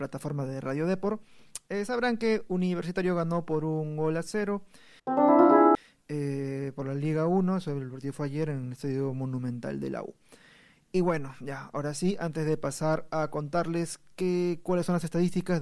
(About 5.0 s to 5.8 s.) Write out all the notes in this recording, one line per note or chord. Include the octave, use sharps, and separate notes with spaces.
C4
D4
E4
F4
E4 G#4